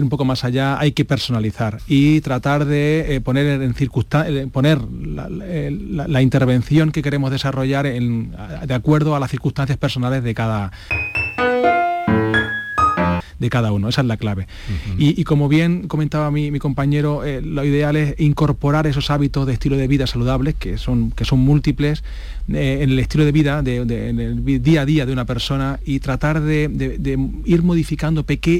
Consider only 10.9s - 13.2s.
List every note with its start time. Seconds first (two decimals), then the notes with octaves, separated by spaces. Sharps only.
10.91 D#7
11.15 E7
11.38 B3
11.64 F4
12.08 A2
12.34 G#6
12.78 D#6
12.97 F2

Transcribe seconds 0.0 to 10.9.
ir un poco más allá hay que personalizar y tratar de eh, poner en eh, poner la, intervención que queremos desarrollar de acuerdo a las circunstancias personales de cada,